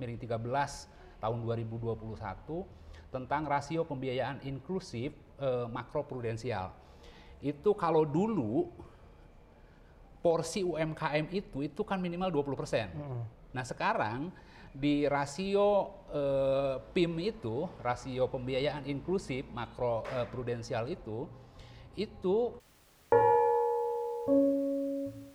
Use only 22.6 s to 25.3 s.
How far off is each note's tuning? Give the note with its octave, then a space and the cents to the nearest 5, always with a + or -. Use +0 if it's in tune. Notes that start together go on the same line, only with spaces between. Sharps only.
A#4 +25 C#5 -35 A5 -40
C#4 +0 C#5 +0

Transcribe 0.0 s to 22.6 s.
miring 13 tahun 2021 tentang rasio pembiayaan inklusif eh, makroprudensial. Itu kalau dulu porsi UMKM itu itu kan minimal 20%. Mm. Nah, sekarang di rasio eh, PIM itu, rasio pembiayaan inklusif makroprudensial eh, itu itu